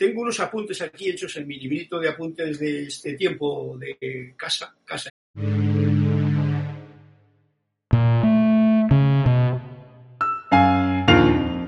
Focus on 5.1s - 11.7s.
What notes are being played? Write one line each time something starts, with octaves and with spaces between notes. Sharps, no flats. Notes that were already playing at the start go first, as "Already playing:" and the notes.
G#2 D3
A#2
A3
C#3
B2
E6
F#2 F5 G#5
A#1 D#2 F4 A#4 F5 F7
F2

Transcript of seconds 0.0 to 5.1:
tengo unos apuntes aquí hechos en mi librito de apuntes de este tiempo de casa, casa